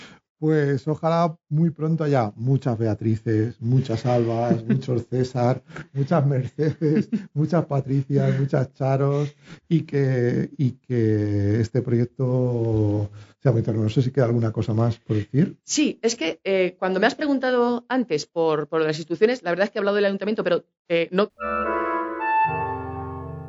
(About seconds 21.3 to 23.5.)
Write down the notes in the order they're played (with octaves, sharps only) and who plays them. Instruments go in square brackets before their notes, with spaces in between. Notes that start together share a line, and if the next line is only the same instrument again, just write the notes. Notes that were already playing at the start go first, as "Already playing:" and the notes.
[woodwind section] C#2 A3 B4 D5 E6 F6
E4 F4 G#4 A4 B4 C#5
A5
F2 A2 C3 D#3